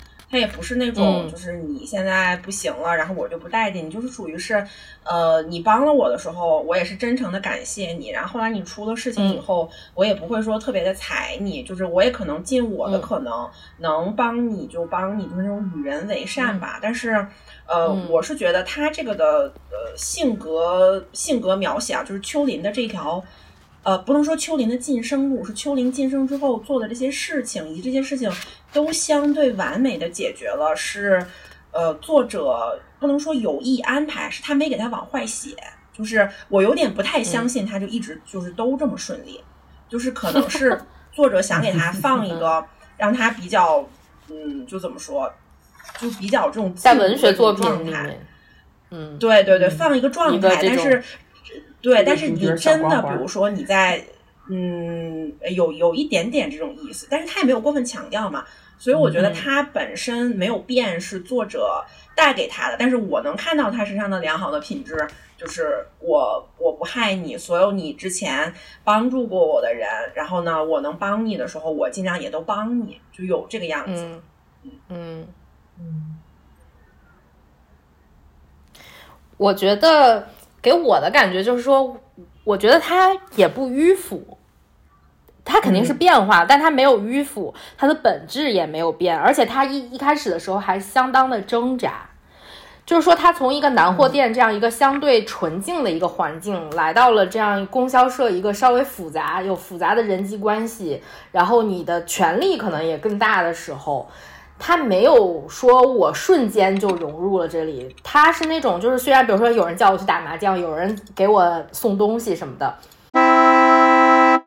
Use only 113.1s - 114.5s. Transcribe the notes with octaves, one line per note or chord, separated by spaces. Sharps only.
C4 E4 E5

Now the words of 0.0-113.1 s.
他也不是那种就是你现在不行了，然后我就不待见你，就是属于是，呃，你帮了我的时候，我也是真诚的感谢你，然后后来你出了事情以后，我也不会说特别的踩你，就是我也可能尽我的可能能帮你就帮你，就是那种与人为善吧，但是。呃，我是觉得他这个的呃性格性格描写啊，就是秋林的这条，呃，不能说丘林的晋升路，是丘林晋升之后做的这些事情，以及这些事情都相对完美的解决了，是呃作者不能说有意安排，是他没给他往坏写，就是我有点不太相信他就一直就是都这么顺利，就是可能是作者想给他放一个让他比较嗯，就怎么说。就比较这种在文学作品里面，嗯，对对对，放一个状态，但是对，但是你真的，比如说你在，嗯，有有一点点这种意思，但是他也没有过分强调嘛。所以我觉得他本身没有变，是作者带给他的。但是我能看到他身上的良好的品质，就是我我不害你，所有你之前帮助过我的人，然后呢，我能帮你的时候，我尽量也都帮你，就有这个样子。嗯嗯嗯。我觉得给我的感觉就是说，我觉得他也不迂腐，他肯定是变化，但他没有迂腐，他的本质也没有变，而且他一一开始的时候还相当的挣扎，就是说他从一个南货店这样一个相对纯净的一个环境，来到了这样供销社一个稍微复杂、有复杂的人际关系，然后你的权力可能也更大的时候。他没有说，我瞬间就融入了这里。他是那种，就是虽然比如说有人叫我去打麻将，有人给我送东西什么的，